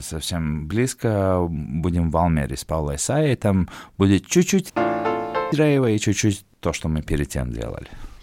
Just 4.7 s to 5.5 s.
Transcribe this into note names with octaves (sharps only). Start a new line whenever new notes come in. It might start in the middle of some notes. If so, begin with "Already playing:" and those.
A2 E3 D4 F4
F4 A4
A4 C5